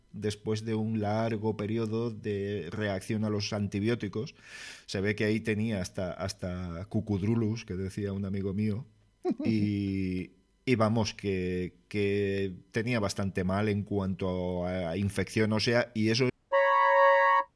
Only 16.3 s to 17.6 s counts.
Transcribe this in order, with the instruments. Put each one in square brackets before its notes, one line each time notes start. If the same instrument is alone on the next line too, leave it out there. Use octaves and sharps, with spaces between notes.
[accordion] C#5 A#5 B5